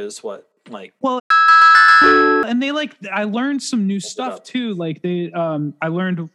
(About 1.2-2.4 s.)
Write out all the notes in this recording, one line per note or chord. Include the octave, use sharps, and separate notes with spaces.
E6 G#6
E6 G#6
E6 G#6
F#6 A6
E6 G#6
D4 F#4 A4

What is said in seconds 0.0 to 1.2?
is what like Well,